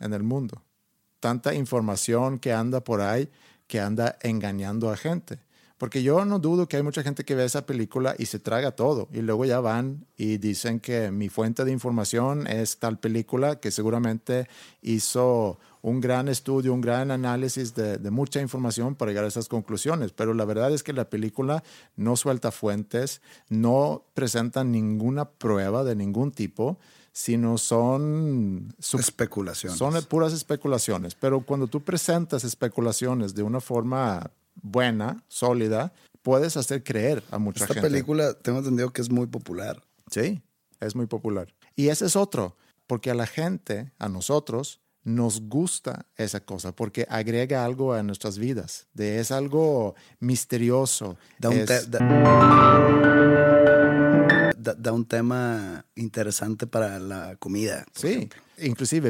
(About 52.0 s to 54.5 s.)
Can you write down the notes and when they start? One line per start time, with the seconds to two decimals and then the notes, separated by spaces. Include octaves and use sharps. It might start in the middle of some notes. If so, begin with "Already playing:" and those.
Already playing: B2
52.10 D3
52.25 G2 C6
52.41 G2 E6
52.51 D6
52.56 G2 E6
52.72 D3
52.88 D4
53.04 D3 F#6
53.20 D3
53.35 D4
53.51 D3
53.66 D3 F#6
53.82 D3
53.98 D4
54.13 E3
54.29 D4 A6